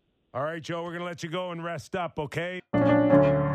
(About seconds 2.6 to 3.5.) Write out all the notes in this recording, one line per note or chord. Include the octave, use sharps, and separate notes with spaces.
A#1 A#2 F#3 D4
C#4
D4
D2 D3 F#3 C#4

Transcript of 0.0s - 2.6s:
All right, Joe, we're going to let you go and rest up, okay?